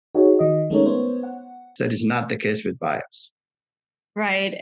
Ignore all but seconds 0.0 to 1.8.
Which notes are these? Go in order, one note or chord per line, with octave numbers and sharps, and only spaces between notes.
D#4 F#4 G#4 C#5
D#3 D#5
G#3 A3 C#4 D#4 A#4 C#5
B3 C5 C#5
F#5